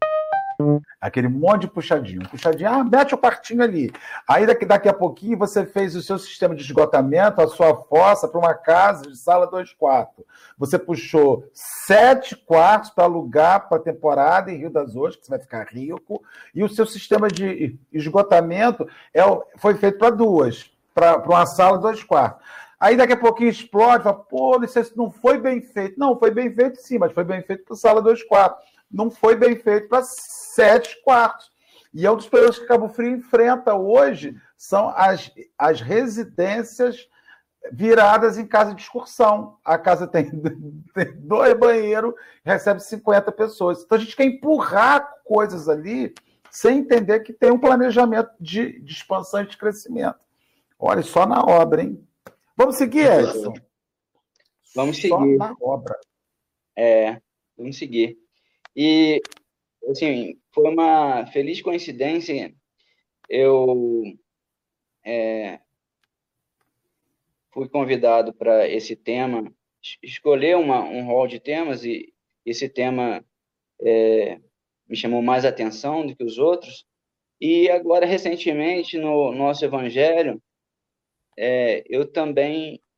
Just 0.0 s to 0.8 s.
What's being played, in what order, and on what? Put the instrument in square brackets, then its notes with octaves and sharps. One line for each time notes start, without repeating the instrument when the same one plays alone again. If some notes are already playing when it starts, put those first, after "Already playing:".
[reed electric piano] D#5
G5
D3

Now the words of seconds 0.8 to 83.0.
Aquele monte de puxadinho. Puxadinho, ah, mete o quartinho ali. Aí daqui, daqui a pouquinho você fez o seu sistema de esgotamento, a sua fossa para uma casa de sala dois quartos. Você puxou sete quartos para alugar para a temporada em Rio das Ostras, que você vai ficar rico, e o seu sistema de esgotamento é, foi feito para duas para uma sala, dois quartos. Aí daqui a pouquinho explode, fala, pô, isso não foi bem feito. Não, foi bem feito sim, mas foi bem feito para sala 2 quartos. Não foi bem feito para 7 quartos. E é um dos problemas que Cabo Frio enfrenta hoje, são as, as residências viradas em casa de excursão. A casa tem, tem dois banheiros, recebe 50 pessoas. Então a gente quer empurrar coisas ali sem entender que tem um planejamento de, de expansão e de crescimento. Olha, só na obra, hein? Vamos seguir, Edson? Vamos seguir. Só na obra. É, vamos seguir. E, assim, foi uma feliz coincidência eu é, fui convidado para esse tema, escolher uma, um rol de temas e esse tema é, me chamou mais atenção do que os outros. E agora, recentemente, no nosso Evangelho, é, eu também